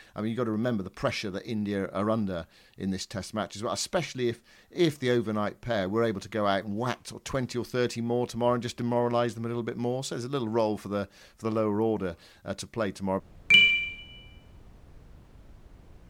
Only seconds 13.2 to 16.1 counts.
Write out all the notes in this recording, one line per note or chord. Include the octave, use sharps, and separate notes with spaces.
D7 F#7